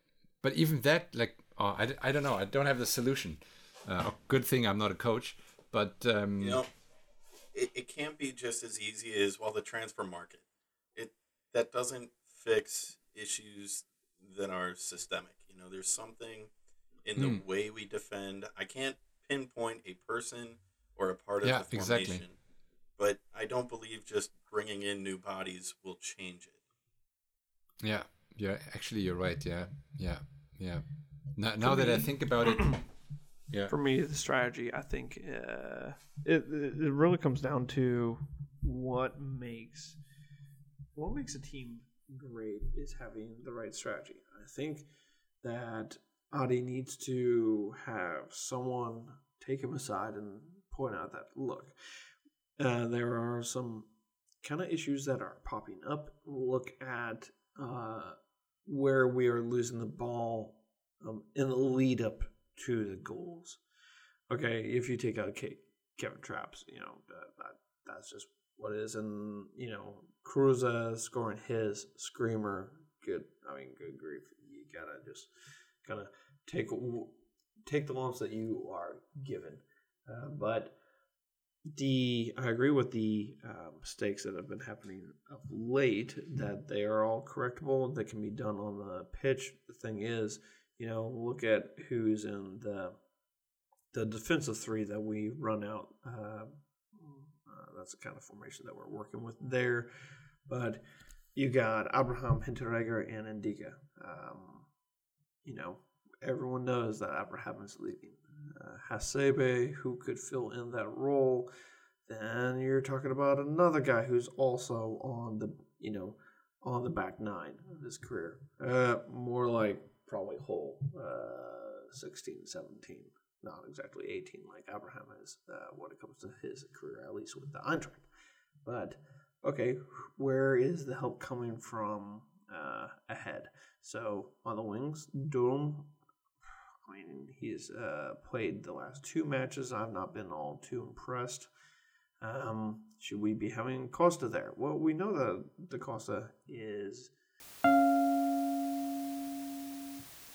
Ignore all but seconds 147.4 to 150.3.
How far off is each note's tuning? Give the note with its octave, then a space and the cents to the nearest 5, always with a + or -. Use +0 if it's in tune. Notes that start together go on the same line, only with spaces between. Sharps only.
C#4 +0 F5 -10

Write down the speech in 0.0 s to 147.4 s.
but even that like oh, I, I don't know i don't have the solution uh, good thing i'm not a coach but um You know, it, it can't be just as easy as well the transfer market. It that doesn't fix issues that are systemic. You know, there's something in the Hmm. way we defend. I can't pinpoint a person or a part of Yeah, the formation, exactly. but I don't believe just bringing in new bodies will change it. Yeah, yeah. Actually, you're right. Yeah, yeah, yeah. Now, now that I think about it, yeah. For me, the strategy, I think, uh, it it really comes down to what makes what makes a team great is having the right strategy. I think that Adi needs to have someone take him aside and point out that look, uh, there are some kind of issues that are popping up. Look at uh, where we are losing the ball um, in the lead up to the goals. Okay, if you take out Kate, Kevin Trapp's, you know that, that that's just what it is, and you know Kruse scoring his screamer. Good, I mean, good grief, you gotta just kind of take take the lumps that you are given. Uh, but the I agree with the uh, mistakes that have been happening of late that they are all correctable. that can be done on the pitch. The thing is, you know, look at who's in the the defensive three that we run out. Uh, uh, that's the kind of formation that we're working with there. But you got Abraham Hinteregger and Ndicka. Um, you know, everyone knows that Abraham is leaving. Uh, Hasebe, who could fill in that role. Then you're talking about another guy who's also on the, you know, on the back nine of his career. Uh, more like probably whole uh, 16, 17. Not exactly 18 like Abraham is uh, when it comes to his career, at least with the Eintracht. But, okay, where is the help coming from uh, ahead? So on the wings, I mean, he's uh, played the last two matches. I've not been all too impressed. Um, should we be having Costa there? Well, we know that da Costa is